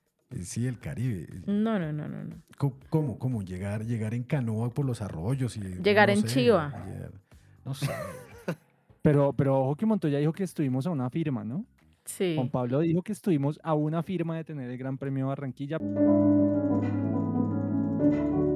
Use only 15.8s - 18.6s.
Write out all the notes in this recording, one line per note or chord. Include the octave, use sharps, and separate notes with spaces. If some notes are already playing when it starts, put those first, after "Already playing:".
Already playing: G#2 G#3 D4
D4
G#2 E4
D4
G#3 D4
C#4
G#2 B3
C#4
E3 A3
B3
G#2 B3
C#4
E3 A3 C#4
C#4
D2 D4
E4
D3 F#3 F#4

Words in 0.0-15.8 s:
Eh, Sí, el Caribe. No, no, no, no, ¿Cómo? ¿Cómo? Llegar, llegar en canoa por los arroyos y Llegar no en sé, chiva. llegar- no sé. Pero, pero ojo que Montoya dijo que estuvimos a una firma, ¿no? Sí. Juan Pablo dijo que estuvimos a una firma de tener el Gran Premio de Barranquilla,